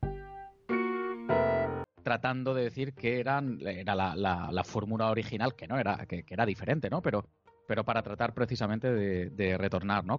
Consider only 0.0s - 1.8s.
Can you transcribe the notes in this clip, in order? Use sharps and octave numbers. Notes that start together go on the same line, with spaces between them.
G1 G4
A#3 F4 F#4 C#7
F1 A#4 B4 E5